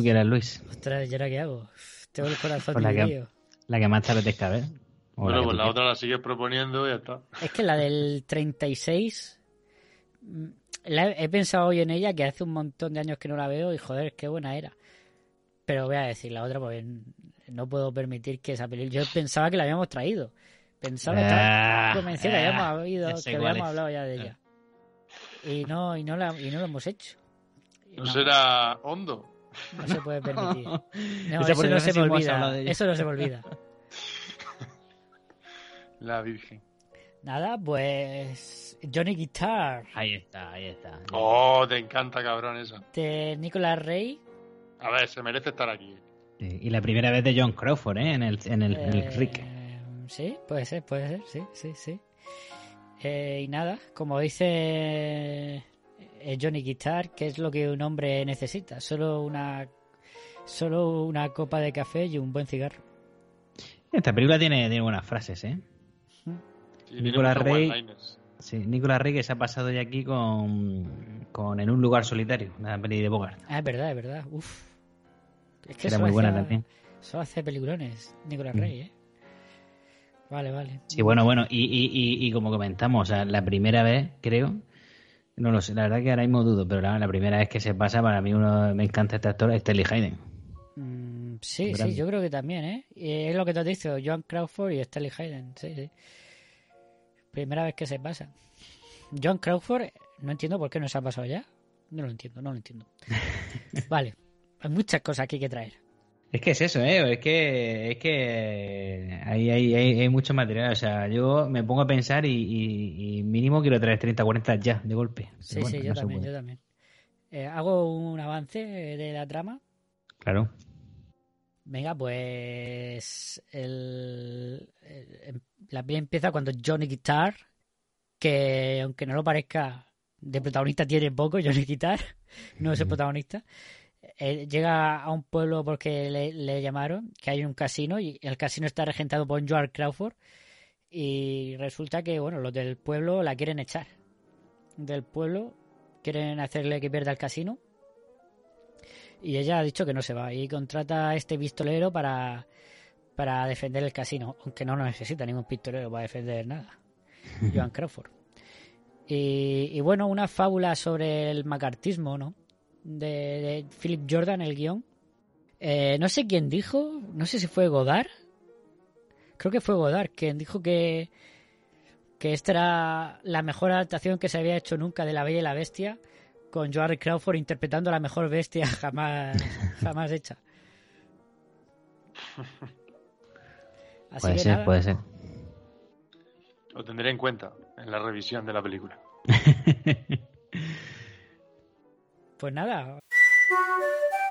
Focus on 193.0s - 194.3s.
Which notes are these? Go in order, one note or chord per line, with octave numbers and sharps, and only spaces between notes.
B6
F#4
D5
G5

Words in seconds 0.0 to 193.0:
quieras, Luis. Ostras, ¿y ahora qué hago? Tengo el corazón Pues la que- dividido. La que más te apetezca ver. O Bueno, pues la quieras. otra la sigues proponiendo y ya está. Es que la del 36... mm, la he, he pensado hoy en ella que hace un montón de años que no la veo y joder, qué buena era. Pero voy a decir la otra porque no puedo permitir que esa película... Yo pensaba que la habíamos traído. Pensaba que estaba Ah, convencido que ah, habíamos ya sé que habíamos hablado ya de ella. Y no, y no, la, y no lo hemos hecho. No no, será hondo. no se puede permitir. No, eso no se me olvida. Eso no se me olvida. La Virgen. Nada, pues Johnny Guitar Ahí está, ahí está. Oh, te encanta, cabrón, esa. de Nicolas Rey. A ver, se merece estar aquí. Sí, Y la primera vez de John Crawford, ¿eh? En el, en el, en el Eh, Rick. Sí, puede ser, puede ser, sí, sí, sí. Eh, y nada, como dice eh, Johnny Guitar, ¿qué es lo que un hombre necesita? Solo una, solo una copa de café y un buen cigarro. Esta película tiene, tiene buenas frases, ¿eh? Sí, muchos Rey. Sí, Nicolas Rey que se ha pasado ya aquí con, con En un lugar solitario, una peli de Bogart. Ah, es verdad, es verdad. Uf. Es que Era muy buena también. Solo hace peliculones, Nicolas Mm. Rey, ¿eh? Vale, vale. Sí, bueno, bueno, y, y, y, y como comentamos, o sea, la primera vez, creo, no lo sé, la verdad que ahora mismo dudo, pero la, la primera vez que se pasa, para mí uno me encanta este actor, es Stelly Hayden. Mm, sí, sí, yo creo que también, ¿eh? Es lo que te has dicho, Joan Crawford y Stanley Hayden, sí, sí. Primera vez que se pasa. John Crawford, no entiendo por qué no se ha pasado ya. No lo entiendo, no lo entiendo. vale, hay muchas cosas aquí que traer. Es que es eso, ¿eh? Es que, es que hay, hay, hay, hay mucho material. O sea, yo me pongo a pensar y, y- y mínimo quiero traer 30, 40 ya, de golpe. Sí, bueno, sí, yo no también, yo también. Eh, hago un avance de la trama. Claro. Venga, pues el, el- em- la peli empieza cuando Johnny Guitar, que aunque no lo parezca, de protagonista tiene poco, Johnny Guitar, no es el protagonista, llega a un pueblo porque le, le llamaron, que hay un casino y el casino está regentado por Joan Crawford y resulta que, bueno, los del pueblo la quieren echar. Del pueblo quieren hacerle que pierda el casino y ella ha dicho que no se va y contrata a este pistolero para, para defender el casino, aunque no necesita ningún pistolero para defender nada. Joan Crawford. Y, y bueno, una fábula sobre el macartismo, ¿no? De, de Philip Jordan, el guion. Eh, no sé quién dijo, no sé si fue Godard. Creo que fue Godard quien dijo que, que esta era la mejor adaptación que se había hecho nunca de La Bella y la Bestia, con Joan Crawford interpretando a la mejor bestia jamás, jamás hecha. Así Puede que ser, nada, puede ser. Lo tendré en cuenta en la revisión de la película. Pues nada,